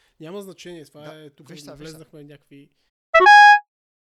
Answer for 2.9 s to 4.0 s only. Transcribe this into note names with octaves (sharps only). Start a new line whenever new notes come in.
E5
F#4
G#5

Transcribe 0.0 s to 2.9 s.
Няма значение. Това Да, е, тук виж сега, виж сега. влезнахме в някакви...